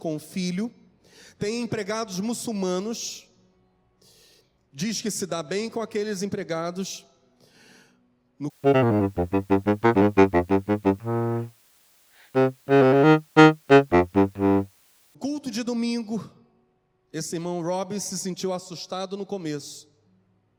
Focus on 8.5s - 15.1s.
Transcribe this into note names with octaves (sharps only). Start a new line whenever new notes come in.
C#3
C3
A#2
G#2
G2
F2
G2
G2
G#2
A#2
G2
G#2
G2
F2
G2
G#2
G2
A#2
C3
C#3
C3
C#3
D#3
D#3
C#3
F2
G2
G2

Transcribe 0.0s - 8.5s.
com o filho. Tem empregados muçulmanos diz que se dá bem com aqueles empregados. No